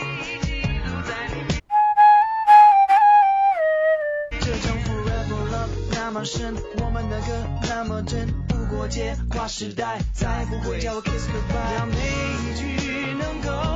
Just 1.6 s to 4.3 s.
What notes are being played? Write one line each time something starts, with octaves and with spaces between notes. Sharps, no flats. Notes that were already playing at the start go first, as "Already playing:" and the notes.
G#5
G#5
A5
G#5
G5
G5
A5
G#5
G5
D#5
D#5
D5